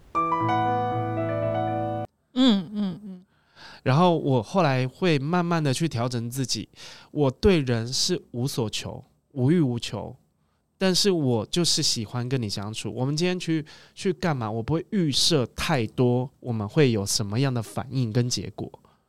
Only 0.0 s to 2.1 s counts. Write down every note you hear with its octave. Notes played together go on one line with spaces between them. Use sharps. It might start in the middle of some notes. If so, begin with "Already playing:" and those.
E3 D6
B5
A2
F#5
B3
A2
E3 E5
D5
A2 E5
F#5
B3 D5